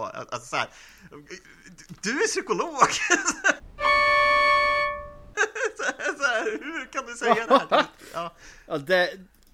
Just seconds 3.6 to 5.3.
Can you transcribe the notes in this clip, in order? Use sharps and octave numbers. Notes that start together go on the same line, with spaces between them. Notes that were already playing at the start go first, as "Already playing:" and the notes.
D5 C#6